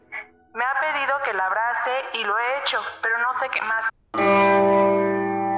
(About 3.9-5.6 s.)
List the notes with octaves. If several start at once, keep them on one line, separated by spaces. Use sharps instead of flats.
A2 G3